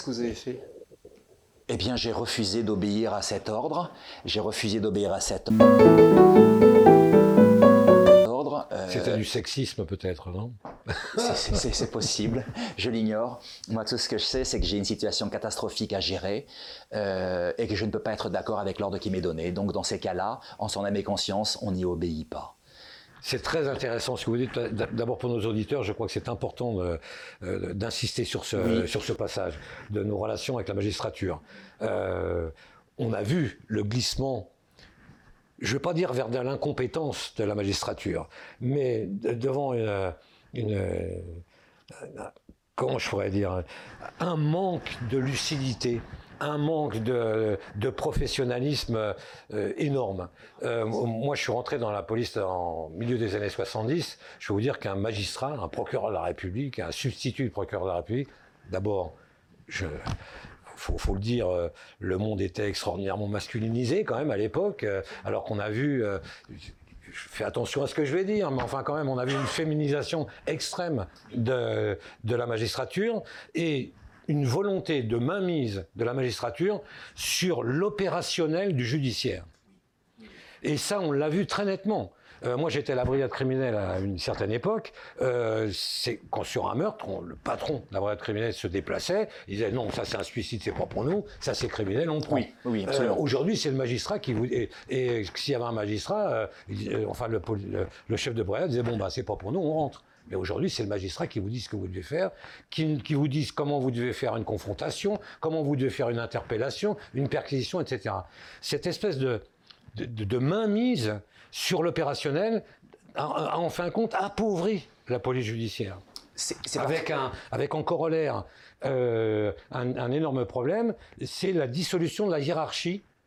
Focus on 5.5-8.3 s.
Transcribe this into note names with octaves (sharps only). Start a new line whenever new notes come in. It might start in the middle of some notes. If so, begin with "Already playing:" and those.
Already playing: A2
B3 C#5
A4
E3
A4
G3
F#4
A2 A4
B3 A4
A4
E3 G4
G3 A4
A2 B4
B3 C#5
F#3 C#5
D5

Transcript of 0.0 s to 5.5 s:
que vous avez fait? Eh bien, j'ai refusé d'obéir à cet ordre. J'ai refusé d'obéir à cet